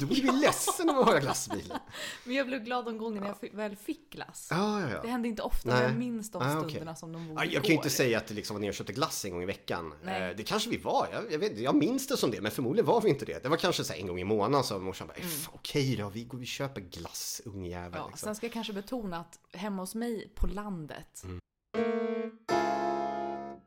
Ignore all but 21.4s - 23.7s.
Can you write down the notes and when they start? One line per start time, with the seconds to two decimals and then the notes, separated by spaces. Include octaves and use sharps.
21.74 A3 A#3
22.49 C#2 C#3 E4 F4 G#4 A4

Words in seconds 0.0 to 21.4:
Du blir ja. ledsen av att höra glassbilen. Men jag blev glad de gångerna jag fick, väl fick glass. Ja, ja, ja. Det hände inte ofta, Nej. men jag minns de Ah, stunderna som de vore Ja, jag kan ju inte säga att det liksom var ner och köpte glass en gång i veckan. Nej. Eh, Det kanske vi var. Jag, jag, vet, jag minns det som det, men förmodligen var vi inte det. Det var kanske så en gång i månaden så morsan bara, "Fan, okej då, vi går vi köper glass, ungjävel. Mm. Ja, liksom. sen ska jag kanske betona att hemma hos mig på landet Mm.